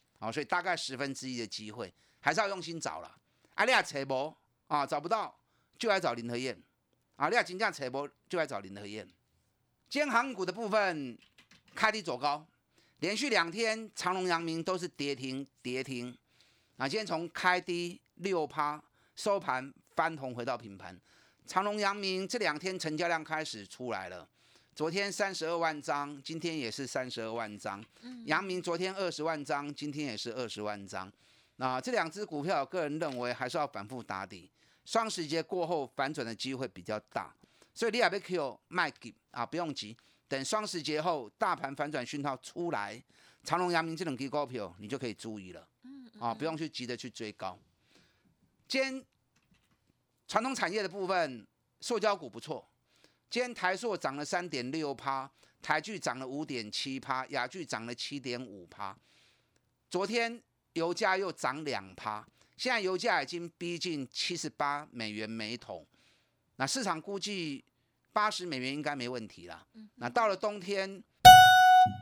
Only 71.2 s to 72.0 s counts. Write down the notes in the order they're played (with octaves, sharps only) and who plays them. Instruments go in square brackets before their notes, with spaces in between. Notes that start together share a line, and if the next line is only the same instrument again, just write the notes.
[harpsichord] F#5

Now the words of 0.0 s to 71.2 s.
好，所以大概十分之一的机会，还是要用心找了。阿利亚扯波啊，找不到就来找林和燕。阿利亚金价扯波就来找林和燕。今天航股的部分开低走高，连续两天长隆、阳明都是跌停跌停。啊，今天从开低六趴收盘翻红回到平盘。长隆、阳明这两天成交量开始出来了，昨天三十二万张，今天也是三十二万张。阳明昨天二十万张，今天也是二十万张。那这两只股票，个人认为还是要反复打底，双十节过后反转的机会比较大，所以你也别 Q 卖给啊，不用急，等双十节后大盘反转讯号出来，长隆、阳明这种低股票你就可以注意了，嗯，啊，不用去急着去追高。今天传统产业的部分，塑胶股不错，今天台塑涨了三点六趴，台剧涨了五点七趴，雅剧涨了七点五趴，昨天。油价又涨两趴，现在油价已经逼近七十八美元每桶，那市场估计八十美元应该没问题了。那到了冬天